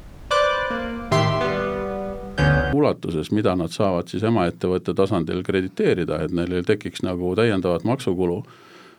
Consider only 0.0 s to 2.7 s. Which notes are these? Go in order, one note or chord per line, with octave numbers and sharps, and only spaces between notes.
B4 C5 D5 D6 F#6
A#3
A2 D#3 G4 E5 C6 C7
G3 B3
G1 D2 D3 B3 C#4 G6